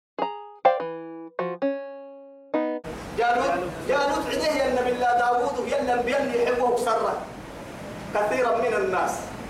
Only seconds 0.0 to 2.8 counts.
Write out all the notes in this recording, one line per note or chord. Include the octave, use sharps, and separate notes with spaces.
G#4 A#5
C5 D5 F5 G5
E3
F3 F#4
C#4
B3 D#4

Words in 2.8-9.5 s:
جالوت جالوت عده يا النبي الله داود يلا بيلي يحبه سرا كثيرا من الناس